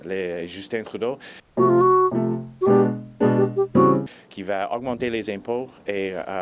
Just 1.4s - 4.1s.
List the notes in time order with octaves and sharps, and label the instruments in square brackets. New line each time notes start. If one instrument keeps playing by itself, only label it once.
[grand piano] C3 F3 A3 [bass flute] F#4
[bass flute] F4
F#4
[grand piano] C3 F3 A3
[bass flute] F#4
[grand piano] B2 G#3 B3 D4 [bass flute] G4
[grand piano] B2 G#3 B3 D4 [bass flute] G#4
[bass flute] G4
G4
[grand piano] C#3 E3 G3 C4 [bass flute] F#4